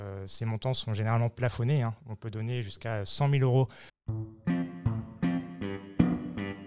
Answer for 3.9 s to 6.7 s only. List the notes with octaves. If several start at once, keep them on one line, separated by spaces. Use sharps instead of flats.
A2
F3 C4
A2
F3 C4
G2
F3 B3 D4
G2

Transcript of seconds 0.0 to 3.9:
ces montants sont généralement plafonnés. Hein. On peut donner jusqu'à 100 000 euros